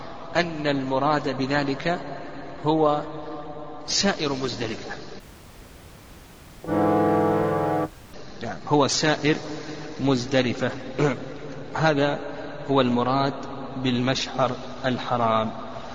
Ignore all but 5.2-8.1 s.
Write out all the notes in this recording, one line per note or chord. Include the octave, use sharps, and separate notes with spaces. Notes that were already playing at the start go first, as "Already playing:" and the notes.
G#2 D3 E3